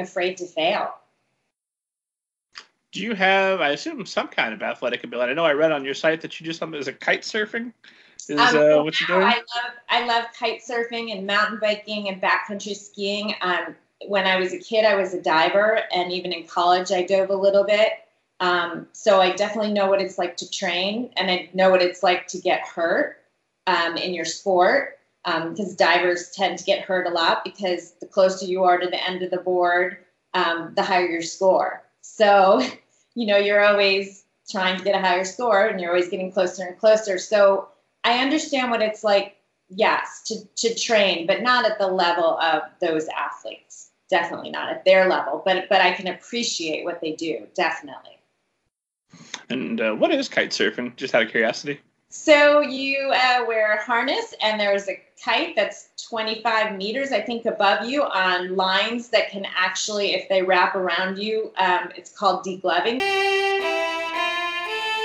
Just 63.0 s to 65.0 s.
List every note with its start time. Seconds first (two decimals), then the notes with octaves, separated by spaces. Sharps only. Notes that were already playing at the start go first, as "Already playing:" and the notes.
Already playing: G4
63.61 E4
64.15 F4
64.68 A4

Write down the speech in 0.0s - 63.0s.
afraid to fail do you have, I assume, some kind of athletic ability? I know I read on your site that you do something. Is it kite surfing? Is um, uh, what you're doing? I love I love kite surfing and mountain biking and backcountry skiing. Um, when I was a kid, I was a diver, and even in college, I dove a little bit. Um, so I definitely know what it's like to train, and I know what it's like to get hurt um, in your sport. Because um, divers tend to get hurt a lot because the closer you are to the end of the board, um, the higher your score. So you know, you're always trying to get a higher score and you're always getting closer and closer. So I understand what it's like, yes, to, to train, but not at the level of those athletes. Definitely not at their level, but but I can appreciate what they do, definitely. And uh, what is kite surfing? Just out of curiosity. So you uh, wear a harness, and there's a kite that's 25 meters, I think, above you on lines that can actually, if they wrap around you, um, it's called degloving.